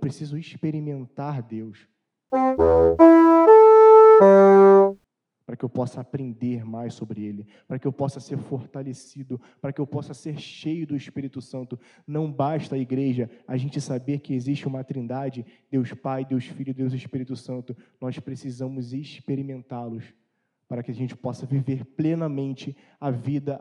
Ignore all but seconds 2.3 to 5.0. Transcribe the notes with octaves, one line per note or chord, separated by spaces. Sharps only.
C4
E2
E4
A4
G3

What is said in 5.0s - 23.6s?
para que eu possa aprender mais sobre Ele, para que eu possa ser fortalecido, para que eu possa ser cheio do Espírito Santo. Não basta, a igreja, a gente saber que existe uma trindade, Deus Pai, Deus Filho, Deus Espírito Santo. Nós precisamos experimentá-los para que a gente possa viver plenamente a vida